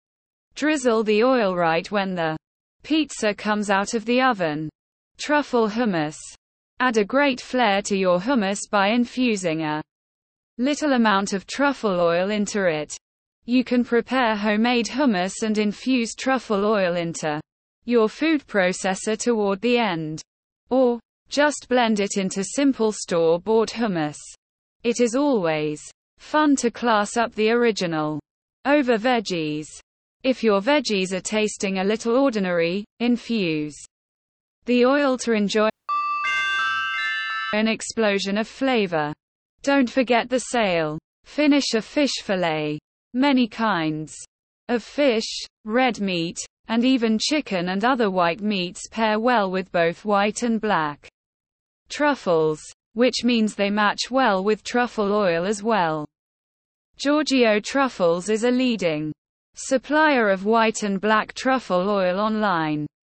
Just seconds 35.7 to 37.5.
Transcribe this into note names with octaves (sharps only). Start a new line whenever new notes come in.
D6
G6 C7 F7
E6
A6 C7
E6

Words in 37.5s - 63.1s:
an explosion of flavor. Don't forget the sale. Finish a fish fillet. Many kinds of fish, red meat, and even chicken and other white meats pair well with both white and black truffles, which means they match well with truffle oil as well. Giorgio Truffles is a leading supplier of white and black truffle oil online.